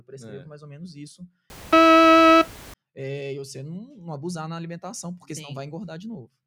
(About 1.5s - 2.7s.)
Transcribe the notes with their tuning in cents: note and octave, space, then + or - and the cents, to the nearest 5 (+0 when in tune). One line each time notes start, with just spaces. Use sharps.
E4 -25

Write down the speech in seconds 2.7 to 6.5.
É, e você não, não abusar na alimentação, porque senão Sim. vai engordar de novo.